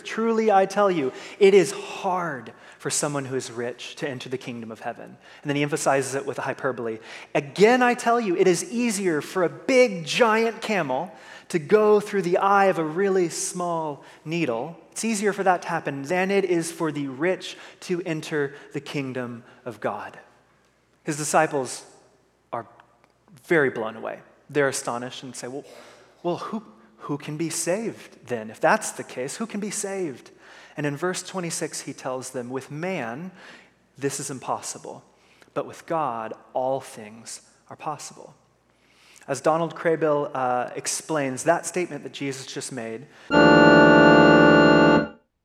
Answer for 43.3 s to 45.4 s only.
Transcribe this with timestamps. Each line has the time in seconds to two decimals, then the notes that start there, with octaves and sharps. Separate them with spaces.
43.31 D#2 E3 F3 A3 D4 F6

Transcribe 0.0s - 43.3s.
Truly I tell you, it is hard for someone who is rich to enter the kingdom of heaven. And then he emphasizes it with a hyperbole. Again, I tell you, it is easier for a big, giant camel to go through the eye of a really small needle. It's easier for that to happen than it is for the rich to enter the kingdom of God. His disciples are very blown away. They're astonished and say, Well, well who, who can be saved then? If that's the case, who can be saved? And in verse 26, he tells them, With man, this is impossible, but with God, all things are possible. As Donald Kraybill uh, explains, that statement that Jesus just made,